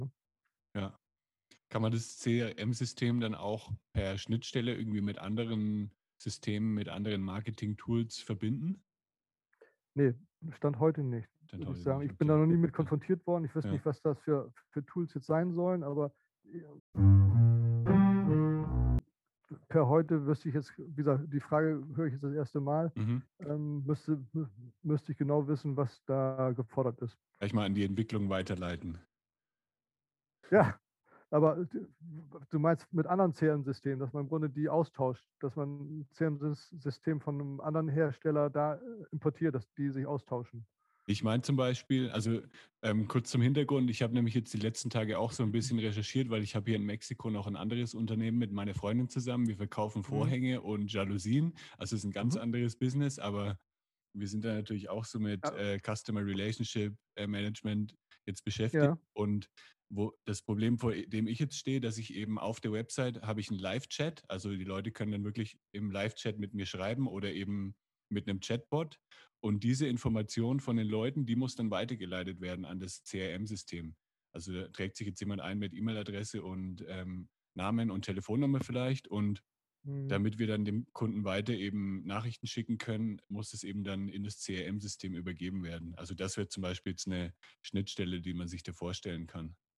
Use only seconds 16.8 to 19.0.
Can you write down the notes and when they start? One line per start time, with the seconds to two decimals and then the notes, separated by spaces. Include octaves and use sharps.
16.97 G2
17.32 A#2
17.86 G3
18.29 D#3
18.68 B1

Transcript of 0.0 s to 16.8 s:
Ne? Ja. Kann man das CRM-System dann auch per Schnittstelle irgendwie mit anderen Systemen, mit anderen Marketing-Tools verbinden? Nee, Stand heute nicht. Heute ich, sagen. Ich bin da noch nie mit konfrontiert worden. Ich weiß ja. nicht, was das für, für Tools jetzt sein sollen, aber